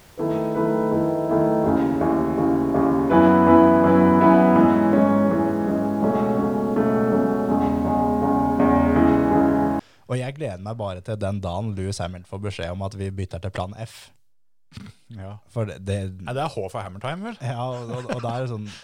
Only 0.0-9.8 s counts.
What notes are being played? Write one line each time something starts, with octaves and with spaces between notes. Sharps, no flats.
D#3 A3 E4 B4
D#3 A3 E4 B4
D#3 A3 E4 B4
D#3 A3 E4 B4
D#2 C#3 E3
D#2 C#3 E3
D#2 C#3 E3
D#2 C#3 E3
F#2 E3 B3 E4 B4
F#2 E3 B3 E4 B4
F#2 E3 B3 E4 B4
F#2 E3 B3 E4 B4
G#2 E3 G#3 C#4
G#2 E3 G#3 C#4
G#2 E3 G#3 C#4
G#2 E3 G#3 C#4
C#2 B2 A3 C#4
C#2 B2 A3 C#4
C#2 B2 A3 C#4
C#2 B2 A3 C#4
E2 C#3 G#3
E2 C#3 G#3
E2 C#3 G#3
E2 C#3 G#3
C#3 E3 G#3
C#3 E3 G#3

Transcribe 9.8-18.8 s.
Og jeg gleder meg bare til den dagen Louis Hamilton får beskjed om at vi bytter til plan F. Ja. For det, det Nei, det er H for Hammertime, vel? Ja, og, og, er det sånn